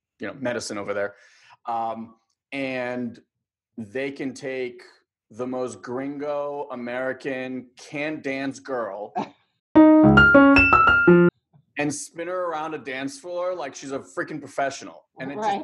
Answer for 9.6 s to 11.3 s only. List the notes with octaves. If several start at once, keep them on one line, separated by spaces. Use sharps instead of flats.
D#4
C#2
F6
C#4
E7
E6
F6
F3